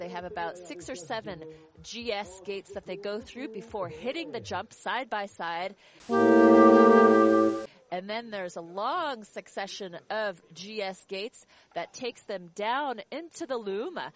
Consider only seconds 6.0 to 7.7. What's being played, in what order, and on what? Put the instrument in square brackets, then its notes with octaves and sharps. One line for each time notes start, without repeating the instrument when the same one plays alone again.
[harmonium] A2 [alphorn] A#3 [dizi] G4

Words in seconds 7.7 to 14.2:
And then there's a long succession of GS gates that takes them down into the loom.